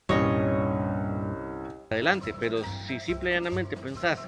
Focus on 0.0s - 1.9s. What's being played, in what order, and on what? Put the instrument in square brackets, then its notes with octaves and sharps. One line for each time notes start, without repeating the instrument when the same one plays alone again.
[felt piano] C2 C#4 [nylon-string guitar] G2 A#2 [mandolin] C#5 D#5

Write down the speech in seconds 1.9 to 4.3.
adelante. Pero si simple y llanamente pensás